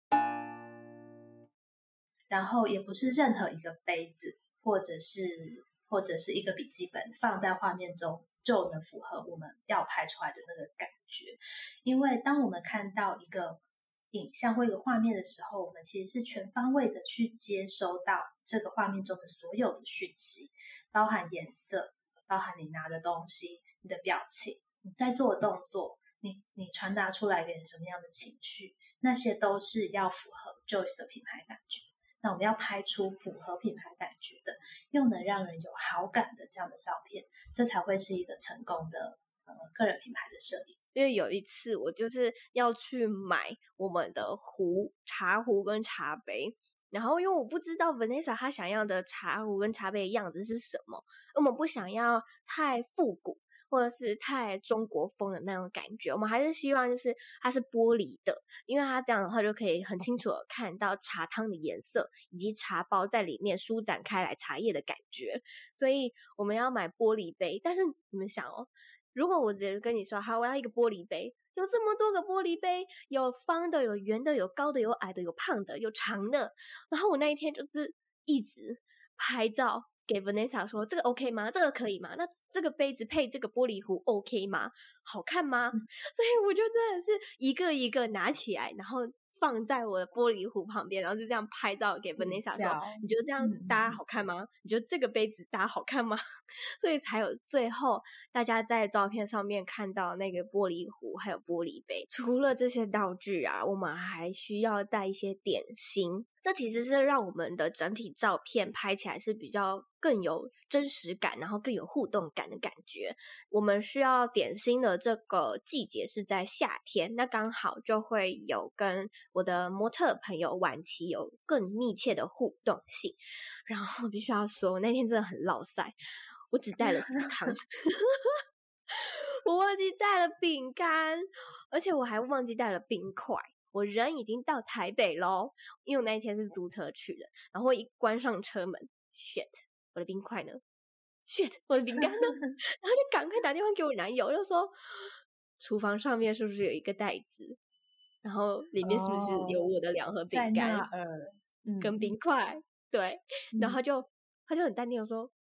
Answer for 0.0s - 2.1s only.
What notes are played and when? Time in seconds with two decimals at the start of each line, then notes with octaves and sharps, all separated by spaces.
0.11 A#2 D4 G#5